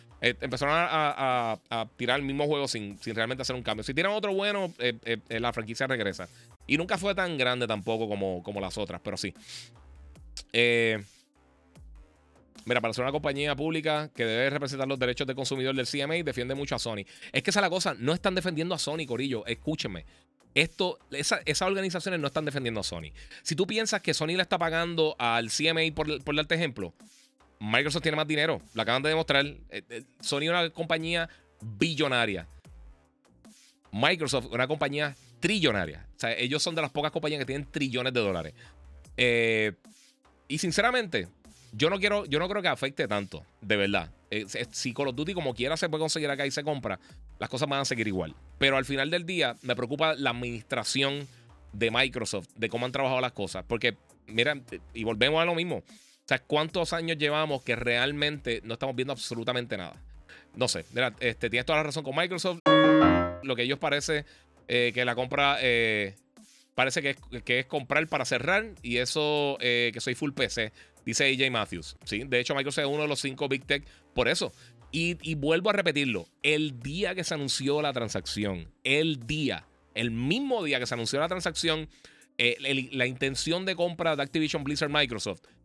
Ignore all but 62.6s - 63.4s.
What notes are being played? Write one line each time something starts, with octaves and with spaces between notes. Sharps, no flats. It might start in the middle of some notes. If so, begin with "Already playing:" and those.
D#3 C#5
D#3
F2